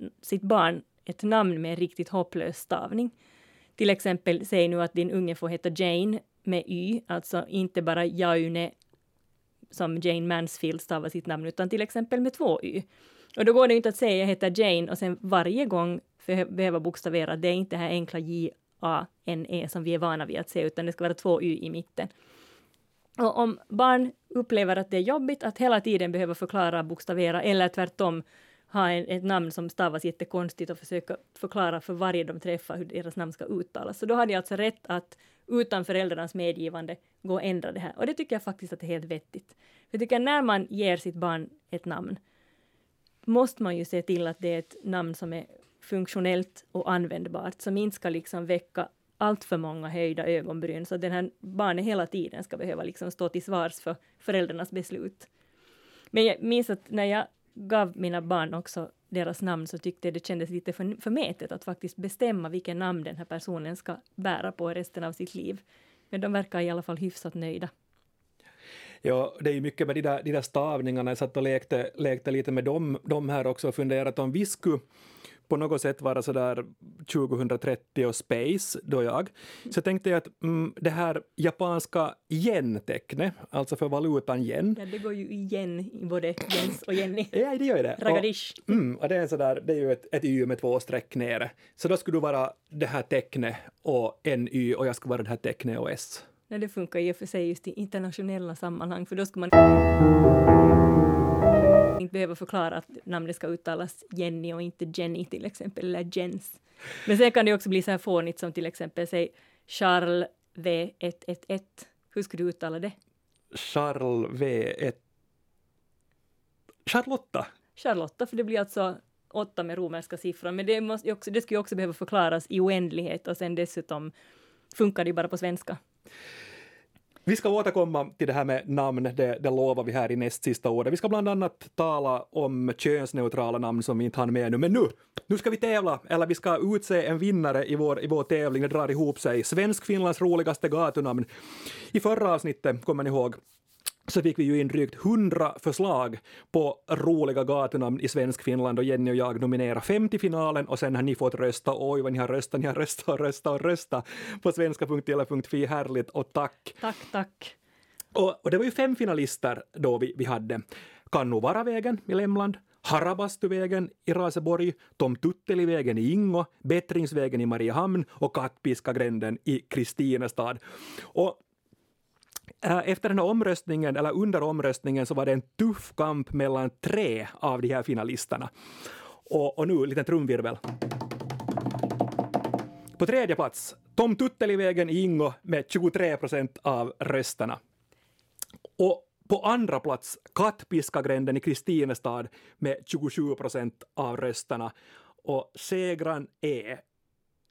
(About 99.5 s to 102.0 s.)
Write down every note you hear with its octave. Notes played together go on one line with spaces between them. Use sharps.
E2 E5
E2
D#3
C3
E2
E2
D#3
C3
C2 E5
D#5
C2 D5
D#5